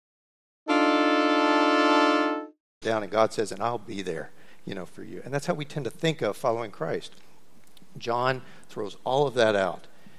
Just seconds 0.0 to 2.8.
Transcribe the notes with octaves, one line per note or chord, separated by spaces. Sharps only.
D4 D#4 F4 A4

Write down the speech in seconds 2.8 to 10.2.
down and god says and i'll be there you know for you and that's how we tend to think of following christ john throws all of that out